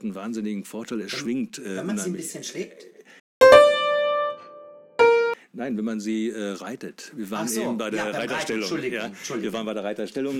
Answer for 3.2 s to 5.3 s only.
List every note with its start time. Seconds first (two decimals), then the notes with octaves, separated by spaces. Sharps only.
3.41 C5
3.52 D5
4.99 A#4